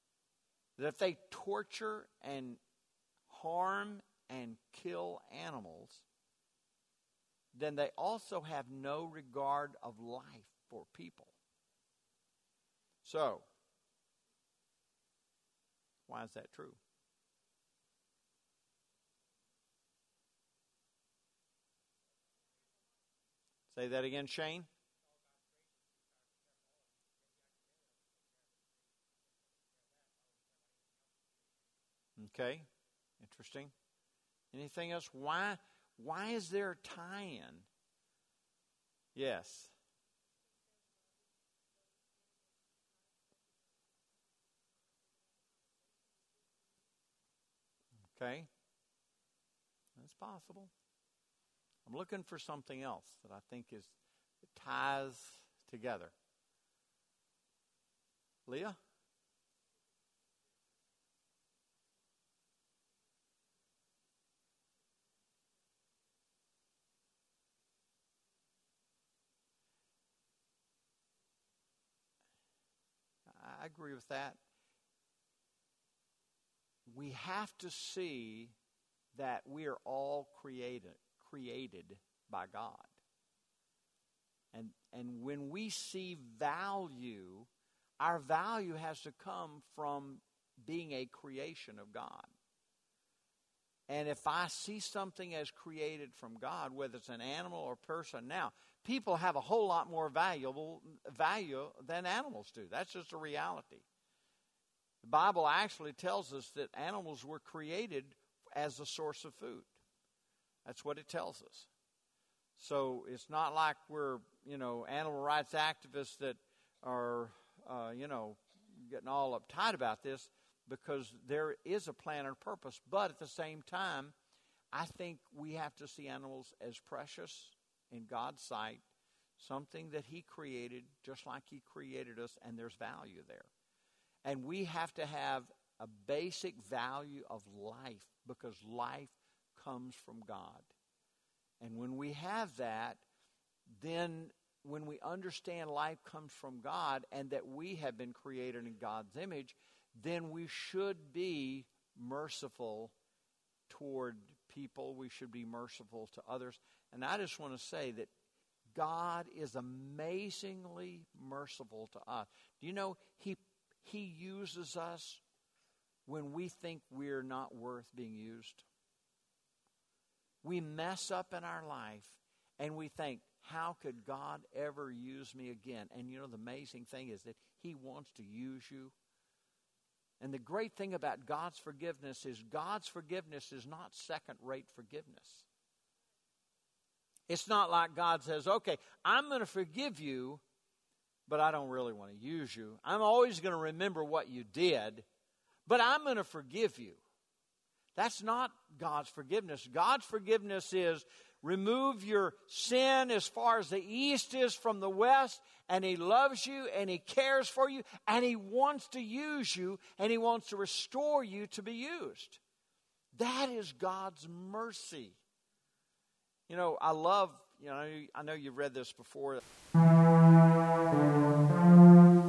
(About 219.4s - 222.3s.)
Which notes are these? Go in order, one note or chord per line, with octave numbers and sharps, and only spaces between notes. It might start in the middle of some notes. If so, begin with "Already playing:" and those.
E3
D3
F3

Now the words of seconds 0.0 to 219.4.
That if they torture and harm and kill animals, then they also have no regard of life for people. So, why is that true? Say that again, Shane. Okay, interesting. Anything else? Why, why is there a tie in? Yes. Okay? That's possible. I'm looking for something else that I think is ties together. Leah? I agree with that. We have to see that we are all created created by God. And and when we see value, our value has to come from being a creation of God. And if I see something as created from God, whether it's an animal or person, now people have a whole lot more valuable value than animals do. That's just a reality. The Bible actually tells us that animals were created as a source of food. That's what it tells us. So it's not like we're, you know, animal rights activists that are, uh, you know, getting all uptight about this because there is a plan and purpose. But at the same time, I think we have to see animals as precious in God's sight, something that He created just like He created us, and there's value there. And we have to have a basic value of life because life comes from God. And when we have that, then when we understand life comes from God and that we have been created in God's image, then we should be merciful toward people. We should be merciful to others. And I just want to say that God is amazingly merciful to us. Do you know He, he uses us when we think we're not worth being used? We mess up in our life and we think, how could God ever use me again? And you know, the amazing thing is that He wants to use you and the great thing about God's forgiveness is God's forgiveness is not second rate forgiveness. It's not like God says, okay, I'm going to forgive you, but I don't really want to use you. I'm always going to remember what you did, but I'm going to forgive you. That's not God's forgiveness. God's forgiveness is remove your sin as far as the east is from the west, and He loves you and He cares for you, and He wants to use you and He wants to restore you to be used. That is God's mercy. You know, I love, you know, I know you've read this before.